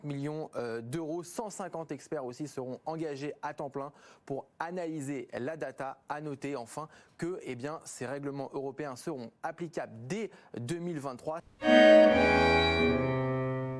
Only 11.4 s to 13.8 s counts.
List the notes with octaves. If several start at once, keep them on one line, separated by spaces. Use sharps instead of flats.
A3 B3 D#4 C#5 F#5 G6
E2 C#4 B4 G5 G#5
C3